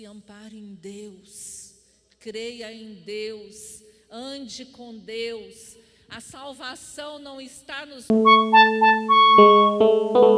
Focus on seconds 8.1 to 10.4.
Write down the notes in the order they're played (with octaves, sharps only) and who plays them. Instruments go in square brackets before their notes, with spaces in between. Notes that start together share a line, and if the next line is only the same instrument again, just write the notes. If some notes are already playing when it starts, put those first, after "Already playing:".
Already playing: [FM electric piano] A3
[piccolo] C#6
A5
A5
C#6
[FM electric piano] G#3
A3
B3
A3